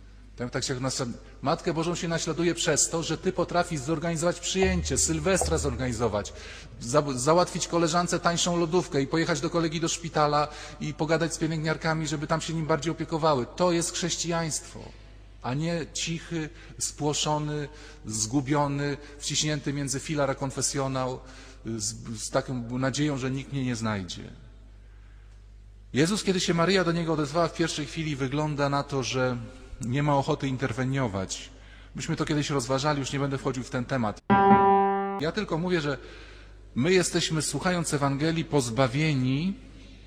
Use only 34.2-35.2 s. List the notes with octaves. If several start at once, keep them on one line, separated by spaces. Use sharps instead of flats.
G3
G3